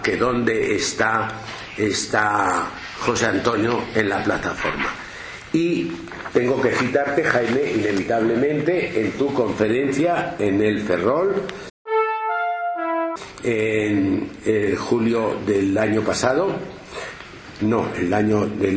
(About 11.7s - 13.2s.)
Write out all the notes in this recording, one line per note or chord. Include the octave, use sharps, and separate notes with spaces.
A4
F5
E4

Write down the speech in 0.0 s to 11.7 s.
que dónde está, está José Antonio en la plataforma. Y tengo que citarte, Jaime, inevitablemente, en tu conferencia en el Ferrol,